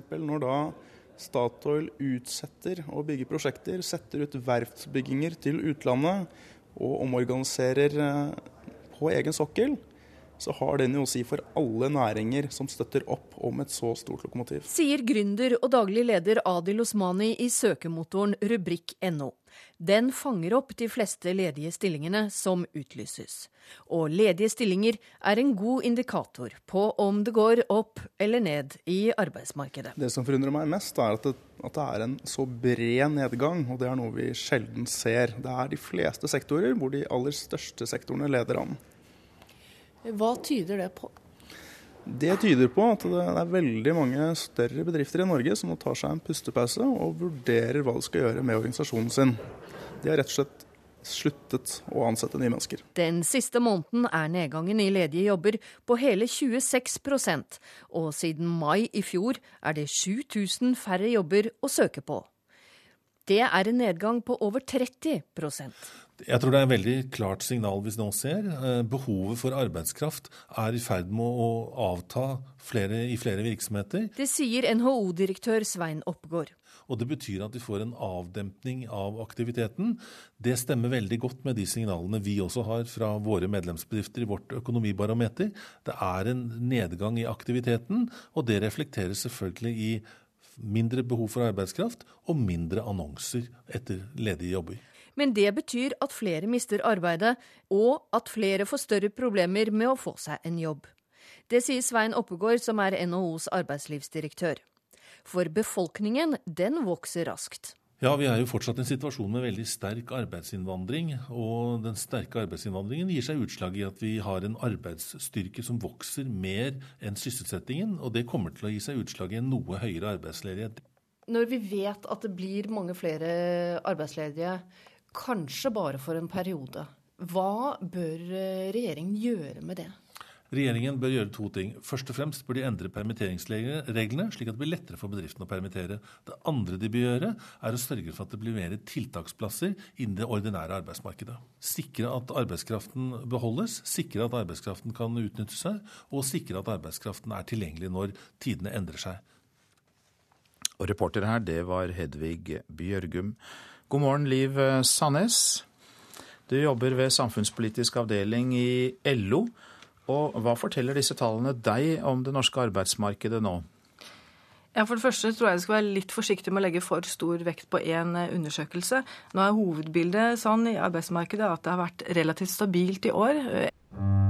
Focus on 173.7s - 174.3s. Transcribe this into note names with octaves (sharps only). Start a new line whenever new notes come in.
G2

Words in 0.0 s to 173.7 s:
når da Statoil utsetter å bygge prosjekter, setter ut verftsbygginger til utlandet og omorganiserer eh, på egen sokkel, så har den jo å si for alle næringer som støtter opp om et så stort lokomotiv. Sier gründer og daglig leder Adil Osmani i søkemotoren rubrikk.no. Den fanger opp de fleste ledige stillingene som utlyses. Og ledige stillinger er en god indikator på om det går opp eller ned i arbeidsmarkedet. Det som forundrer meg mest, er at det, at det er en så bred nedgang, og det er noe vi sjelden ser. Det er de fleste sektorer hvor de aller største sektorene leder an. Hva tyder det på? Det tyder på at det er veldig mange større bedrifter i Norge som nå tar seg en pustepause og vurderer hva de skal gjøre med organisasjonen sin. De har rett og slett sluttet å ansette nye mennesker. Den siste måneden er nedgangen i ledige jobber på hele 26% og siden mai i fjor er det 7000 færre jobber å søke på. Det er en nedgang på over 30 jeg tror det er et veldig klart signal vi nå ser. Eh, behovet for arbeidskraft er i ferd med å avta flere, i flere virksomheter. Det sier NHO-direktør Svein Oppgård. Og Det betyr at vi får en avdempning av aktiviteten. Det stemmer veldig godt med de signalene vi også har fra våre medlemsbedrifter i vårt økonomibarometer. Det er en nedgang i aktiviteten, og det reflekteres selvfølgelig i mindre behov for arbeidskraft og mindre annonser etter ledige jobber. Men det betyr at flere mister arbeidet, og at flere får større problemer med å få seg en jobb. Det sier Svein Oppegård, som er NHOs arbeidslivsdirektør. For befolkningen, den vokser raskt. Ja, Vi er jo fortsatt i en situasjon med veldig sterk arbeidsinnvandring. Og den sterke arbeidsinnvandringen gir seg utslag i at vi har en arbeidsstyrke som vokser mer enn sysselsettingen. Og det kommer til å gi seg utslag i en noe høyere arbeidsledighet. Når vi vet at det blir mange flere arbeidsledige, kanskje bare for en periode. Hva bør eh, regjeringen gjøre med det? Regjeringen bør gjøre to ting. Først og fremst bør de endre permitteringsreglene, slik at det blir lettere for bedriftene å permittere. Det andre de bør gjøre, er å sørge for at det blir mer tiltaksplasser innen det ordinære arbeidsmarkedet. Sikre at arbeidskraften beholdes, sikre at arbeidskraften kan utnytte seg, og sikre at arbeidskraften er tilgjengelig når tidene endrer seg. Og reporter her, det var Hedvig Bjørgum. God morgen, Liv Sandnes. Du jobber ved samfunnspolitisk avdeling i LO. Og hva forteller disse tallene deg om det norske arbeidsmarkedet nå? Ja, For det første tror jeg du skal være litt forsiktig med å legge for stor vekt på én eh, undersøkelse. Nå er hovedbildet sånn i arbeidsmarkedet at det har vært relativt stabilt i år eh,